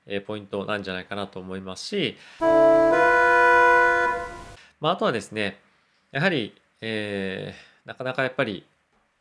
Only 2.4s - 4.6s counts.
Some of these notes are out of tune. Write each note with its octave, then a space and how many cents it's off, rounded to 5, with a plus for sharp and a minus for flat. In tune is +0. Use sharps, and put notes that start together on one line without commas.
D3 +0 E4 +0
F4 -10 B4 +0